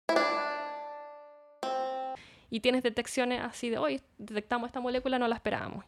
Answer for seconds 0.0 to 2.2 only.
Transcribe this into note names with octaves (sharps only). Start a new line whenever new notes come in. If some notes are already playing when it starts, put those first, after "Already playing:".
E4
D4
C4